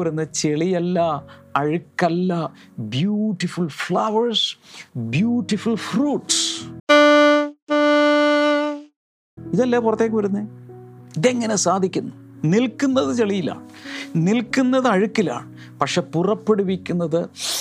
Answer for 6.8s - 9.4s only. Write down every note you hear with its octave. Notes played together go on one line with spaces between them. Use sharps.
D4
D4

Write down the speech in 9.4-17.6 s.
ഇതല്ലേ പുറത്തേക്ക് വരുന്നത് ഇതെങ്ങനെ സാധിക്കുന്നു? നിൽക്കുന്നത് ചെളിയിലാണ് നിൽക്കുന്നത് അഴുക്കിലാണ് പക്ഷെ പുറപ്പെടുവിക്കുന്നത്